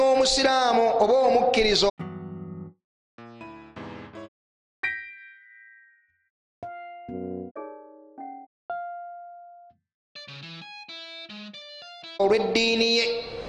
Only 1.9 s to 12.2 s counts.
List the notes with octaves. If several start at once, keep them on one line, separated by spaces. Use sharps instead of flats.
E2 G2 F#3
A#2
D2 E4 B5 D#7
E2 G#2 C3 E3 D#4
G#2 E4 C#5
G6 A#6 B6 D7
F5
F#2 B3
D#4 G4 G#4 A#4 C#5 D5
C#4 F#5
F5
D5
C#3
E3
G#5
E4
G#3
D5
F5
E4